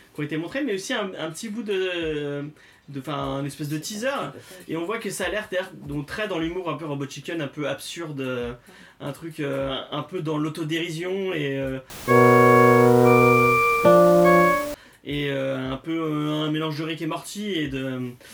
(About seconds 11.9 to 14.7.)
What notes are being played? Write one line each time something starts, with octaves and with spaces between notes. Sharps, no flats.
B2 A#4 C#5
D6
F3 D4
C#5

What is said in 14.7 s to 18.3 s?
et un peu un mélange de Rick et Morty et de,